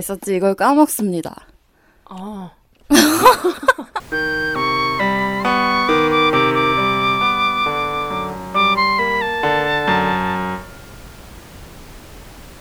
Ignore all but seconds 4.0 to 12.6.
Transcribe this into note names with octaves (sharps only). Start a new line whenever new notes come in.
D#3 G6
C3 C#6
G3 B5
C6
B3 C#6
D#3 D6
D6
C3 D6
D6
G3
B3
D3
F#2
G3 D6
C6
A#3 B5
A5
D3
F#2